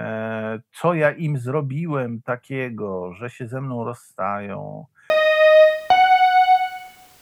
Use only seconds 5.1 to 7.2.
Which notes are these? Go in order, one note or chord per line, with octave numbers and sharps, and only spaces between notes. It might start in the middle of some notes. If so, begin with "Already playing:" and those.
Already playing: D#5
F#5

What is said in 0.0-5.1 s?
co ja im zrobiłem takiego, że się ze mną rozstają.